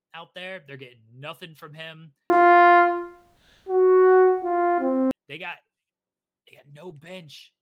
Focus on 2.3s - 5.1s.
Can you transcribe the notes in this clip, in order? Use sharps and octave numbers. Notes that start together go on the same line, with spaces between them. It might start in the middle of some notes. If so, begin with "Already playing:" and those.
Already playing: F4
F#4
F4
C4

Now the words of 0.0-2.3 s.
out there. They're getting nothing from him.